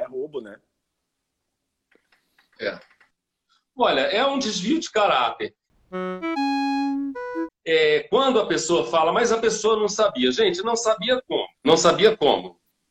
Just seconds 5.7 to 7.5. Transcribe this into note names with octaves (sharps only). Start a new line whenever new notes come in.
F#3
E4
C#4 G#5
B4
E4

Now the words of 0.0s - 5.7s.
É roubo, né? É. Olha, é um desvio de caráter.